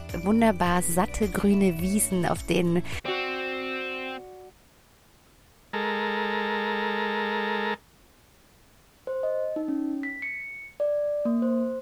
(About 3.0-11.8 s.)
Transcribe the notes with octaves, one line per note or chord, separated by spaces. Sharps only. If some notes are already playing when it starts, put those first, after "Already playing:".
C4 F#4 D5
G#3 A4 A#4
C5
D#5
D#4
C#4
B6
C#7
D5
A#3
C5